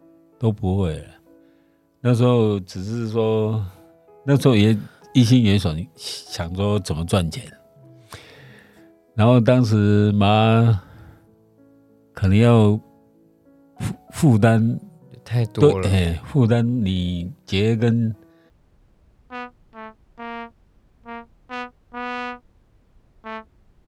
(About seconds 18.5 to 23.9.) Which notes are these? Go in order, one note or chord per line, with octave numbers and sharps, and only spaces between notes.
B3
A3
A#3
A#3
B3
B3
A3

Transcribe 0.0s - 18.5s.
都不会了。那时候只是说，那时候也一心也想想说怎么赚钱，然后当时妈可能要负负担太多了，负担你结跟